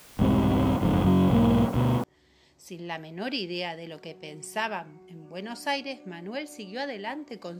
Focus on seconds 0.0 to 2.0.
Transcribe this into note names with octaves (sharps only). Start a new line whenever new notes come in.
E1 C2 G#2 C3
F#1 F2 G#2
F#2 C#3 F#3
B1 G#2 F#3 A#3
D2 B2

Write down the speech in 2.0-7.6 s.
Sin la menor idea de lo que pensaban en Buenos Aires, Manuel siguió adelante con